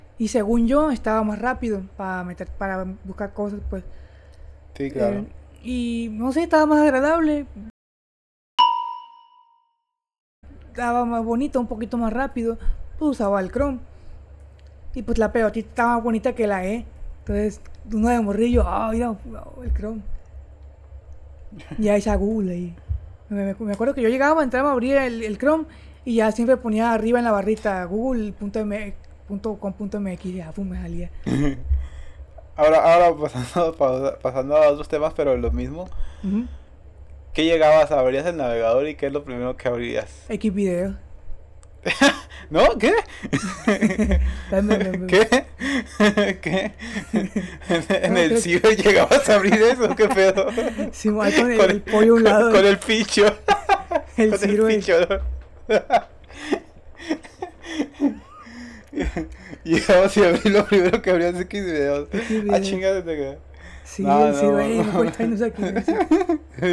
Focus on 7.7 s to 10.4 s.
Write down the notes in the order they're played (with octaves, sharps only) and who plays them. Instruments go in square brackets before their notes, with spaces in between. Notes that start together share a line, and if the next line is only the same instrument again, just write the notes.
[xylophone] A#5 B5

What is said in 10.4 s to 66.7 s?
estaba más bonito, un poquito más rápido. Pues usaba el Chrome. Y pues la pelotita estaba más bonita que la E. Entonces, uno de morrillo, ah, mira, oh, el Chrome. Y ahí está Google ahí. Me, acuerdo que yo llegaba, entraba, abría el, el Chrome y ya siempre ponía arriba en la barrita google.com.mx y ya, pum, me salía. Ahora, ahora pasando, pa- pasando a otros temas, pero lo mismo. Ujú. ¿Qué llegabas? ¿Abrías el navegador y qué es lo primero que abrías? X videos. ¿No? ¿Qué? ¿Qué? ¿Qué? En, No, el ciber llegabas a abrir eso, ¿qué pedo? Sí, con el, el pollo a un lado. Con el picho. el con el picho. Llegabas y abrí lo primero que abrías X videos. X Ah, videos. chingada, te Sí, No, el Ciro, no. eh, me cuesta años aquí.